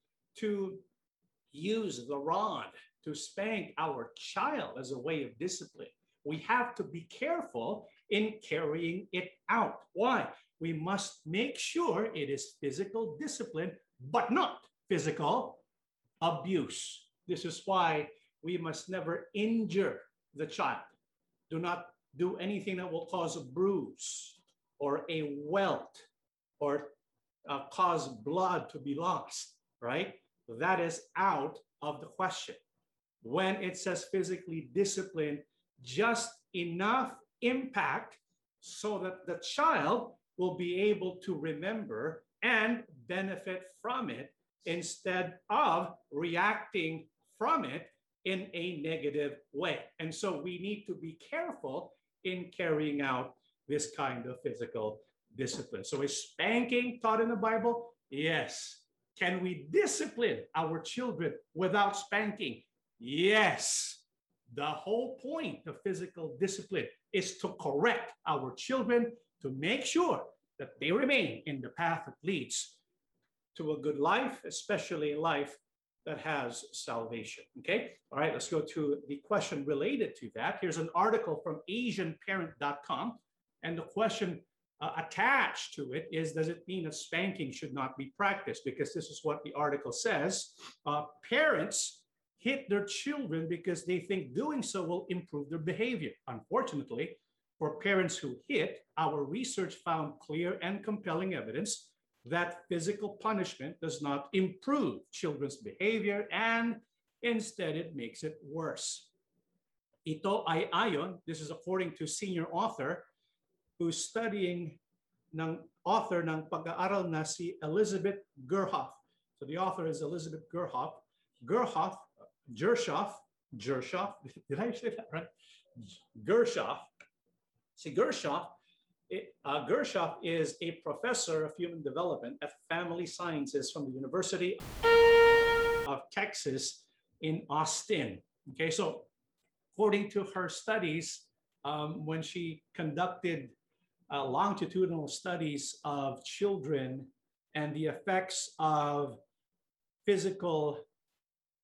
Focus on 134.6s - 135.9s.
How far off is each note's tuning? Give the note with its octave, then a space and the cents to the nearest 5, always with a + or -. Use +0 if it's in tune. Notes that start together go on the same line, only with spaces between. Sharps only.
A#4 -5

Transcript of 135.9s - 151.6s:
of Texas in Austin. Okay, so according to her studies, um, when she conducted uh, longitudinal studies of children and the effects of physical